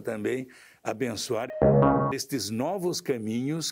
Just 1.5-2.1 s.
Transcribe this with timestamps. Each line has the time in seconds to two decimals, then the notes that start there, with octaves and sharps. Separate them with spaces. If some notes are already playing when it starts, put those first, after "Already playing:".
Already playing: D#5
1.62 C#2
1.82 C#3